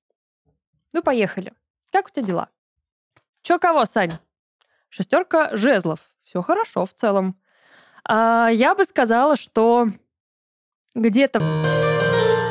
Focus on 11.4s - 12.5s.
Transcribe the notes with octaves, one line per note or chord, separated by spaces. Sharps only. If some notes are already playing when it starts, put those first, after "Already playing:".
Already playing: D#2
A#2 C5
D5
A#1 C5
A#4
A4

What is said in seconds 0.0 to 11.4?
Ну, поехали. Как у тебя дела? Чё кого, Сань? Шестерка жезлов. Все хорошо в целом. А, я бы сказала, что где-то